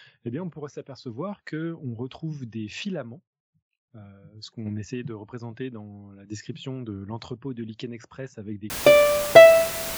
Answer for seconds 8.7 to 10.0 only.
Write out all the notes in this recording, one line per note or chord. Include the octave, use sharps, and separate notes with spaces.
D5
E5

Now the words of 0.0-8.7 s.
eh bien, on pourrait s'apercevoir que on retrouve des filaments ce qu'on essayait de représenter dans la description de l'entrepôt de Lichen Express avec des